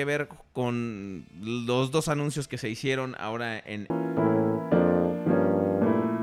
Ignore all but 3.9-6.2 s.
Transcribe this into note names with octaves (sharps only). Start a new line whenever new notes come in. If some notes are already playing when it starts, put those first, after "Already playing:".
Already playing: E3 A#3 C#4 F4
A2 E3 A#3 C#4 E4
F2 F3 A#3 D4 F4
G2 F3 A#3 C#4
A#2 A3 E4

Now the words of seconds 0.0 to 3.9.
ver con los dos anuncios que se hicieron ahora en,